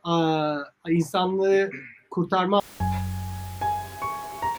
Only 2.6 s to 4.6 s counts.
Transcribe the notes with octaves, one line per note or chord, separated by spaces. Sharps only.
F#1 F#2 F#3 G#5
G#5
C#6
A#5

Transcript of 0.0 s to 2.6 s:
Aa, insanlığı kurtarma